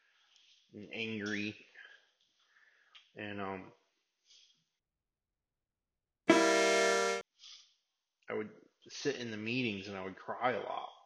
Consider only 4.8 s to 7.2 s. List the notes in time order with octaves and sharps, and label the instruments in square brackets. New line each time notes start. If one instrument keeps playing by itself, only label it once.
[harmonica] G3 A#3 [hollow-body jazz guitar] E4